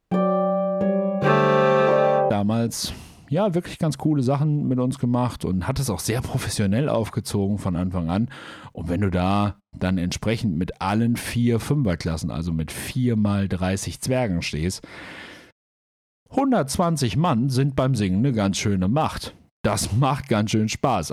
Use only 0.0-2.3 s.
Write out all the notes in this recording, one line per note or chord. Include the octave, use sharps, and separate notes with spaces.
F#3 D5 G5
G3 C#5
D3 A3 G4 C5 C#5
G3 D#5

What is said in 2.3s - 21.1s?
damals ja wirklich ganz coole Sachen mit uns gemacht und hat es auch sehr professionell aufgezogen von Anfang an. Und wenn du da dann entsprechend mit allen vier Fünferklassen, also mit vier mal 30 Zwergen stehst, 120 Mann sind beim Singen eine ganz schöne Macht. Das macht ganz schön Spaß.